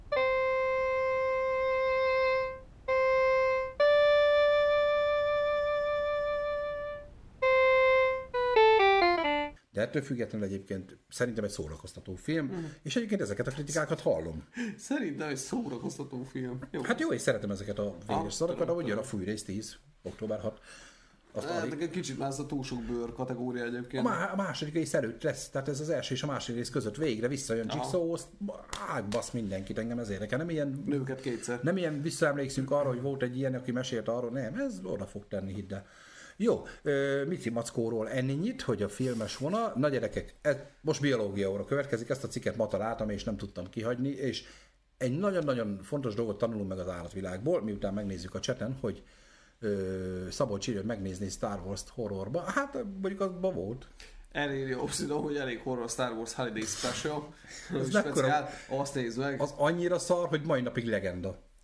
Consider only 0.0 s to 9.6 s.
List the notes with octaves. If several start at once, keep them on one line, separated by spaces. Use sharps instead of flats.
D5
C5
C5
D5
C5
B4
A4
G4
F4
E4
D4